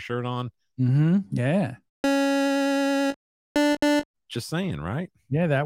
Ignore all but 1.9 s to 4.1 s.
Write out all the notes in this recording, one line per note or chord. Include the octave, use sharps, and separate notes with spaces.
C#4
D4
D4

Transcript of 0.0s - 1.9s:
shirt on. Mm-hmm. Yeah.